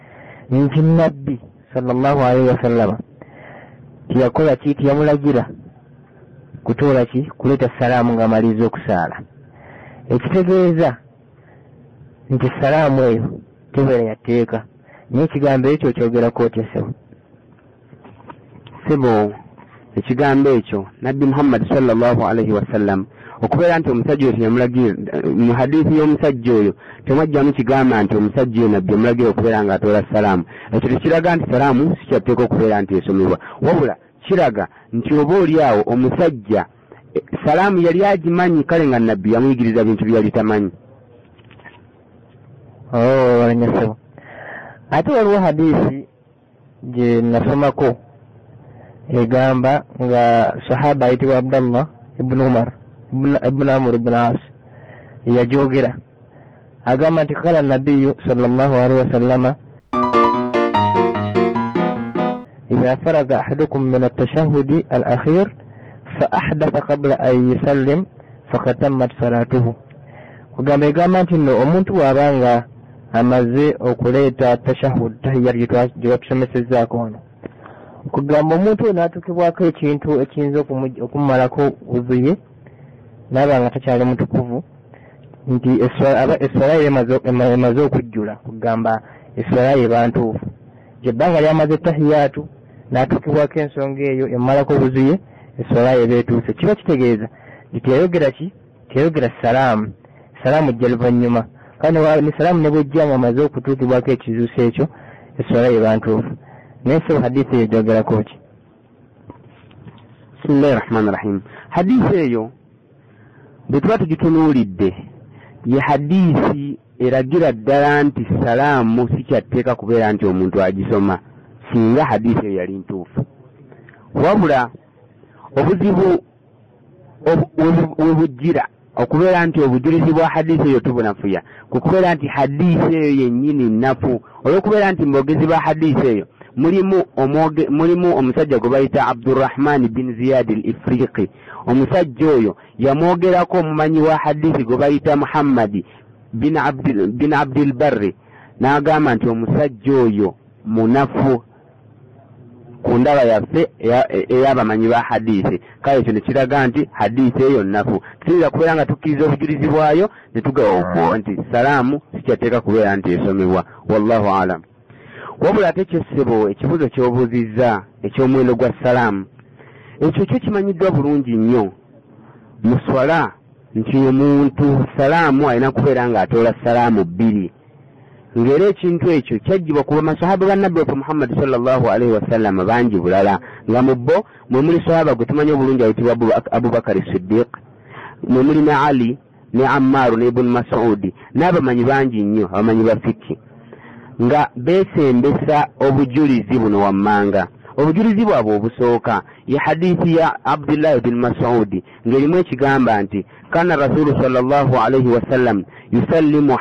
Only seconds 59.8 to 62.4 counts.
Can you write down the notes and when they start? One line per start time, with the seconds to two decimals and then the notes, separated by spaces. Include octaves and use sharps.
59.93 B2 D6
60.03 B5
60.13 A#3 D4 F4 D6
60.24 B5
60.33 B2
60.54 A#3 D4 F4
60.74 G#2 A#5
60.94 F#3 A#3 F4
61.15 G#2
61.35 F#3 A#3 F4
61.55 A#2 B5
61.75 F3 G#3 B3
61.96 A#2
62.15 F3 G#3 B3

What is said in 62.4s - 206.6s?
idha faraga ahadukum min altashahudi al akhir fa ahdatha qabla an yusallim fakad tammat salatuhu. Kugamba egamba nti nno omuntu bw'aba nga amaze okuleeta tashahud tahiyat gye batusomesezzaako ono kugamba omuntu oyo n'atuukibwako ekintu ekiyinza okumumalako wuzuye naaba nga takyali mutukuvu nti eswala ye emaze okujjula kugamba eswala ye bantuufu. Gyebbanga lyamaze tahiyaatu n'atuukibwako ensonga eyo emumalako buzuye eswala ye beetuuse. Kiba kitegeeza nti teyayogera ki? Teyayogera salaamu. Salaamu jja luvannyuma. Kandi ne salaamu ne bwejjamu amaze okutuukibwako ekizuuso ekyo eswala ye bantuufu. Naye sebo hadiisi eyo gyogerako ki? Bisimillahi rahmani rahim hadiisi eyo bwe tuba tugitunuulidde ye hadiisi eragira ddala nti salaamu si kyatteeka kubeera nti omuntu agisoma singa hadiisi eyo yali ntuufu. Wabula obuzibu we bujjira okubeera nti obujulizi bwa hadisi eyo tubunafuya kukubeera nti hadisi eyo yennyini nafu olwokubeera nti mbogezi ba hadisi eyo mulimu omusajja gwe bayita abdurrahman bin ziyad al ifriqi omusajja oyo yamwogerako omumanyi wa hadisi gwe bayita muhammadi bin abdilbarri n'agamba nti omusajja oyo munafu ku ndaba yaffe ey'abamanyi ba hadisi kale ekyo nekiraga nti hadisi eyo nafu tuyinza kubeera nga tukkiriza obujulizi bwayo netugawo nti salaamu sikyateeka kubeera nti esomebwa. Wallahu alam wabula ate kyessebo ekibuzo kyobuuzizza eky'omuwendo gwa salaamu ekyo kyo kimanyiddwa bulungi nnyo. Muswala nti omuntu salaamu alina kubeera ng'atoola salaamu bbiri. Ng'era ekintu ekyo kyajjibwa kuba masahaba ba nabbi waffe muhammadi sallallahu alaihi wasallama bangi bulala. Nga mu bo mwe muli sahaba gwe tumanyi obulungi ayitibwa abubakari siddiq mwe muli ne ali ne ammaaru ne ibuni masudi n'abamanyi bangi nnyo abamanyi ba fiki nga beesembesa obujulizi buno wammanga obujulizi bwabwe obusooka. Ye hadithi ya abdullahi bin masudi ng'erimu ekigamba nti kana rasulu sallallahu alaihi wasallam yusallimu